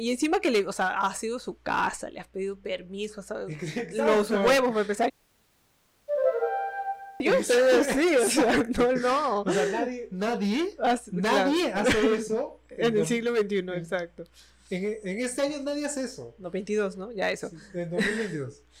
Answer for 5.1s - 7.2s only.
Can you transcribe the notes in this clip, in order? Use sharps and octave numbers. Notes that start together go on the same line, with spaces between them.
D5
C5
E5
A#4
G5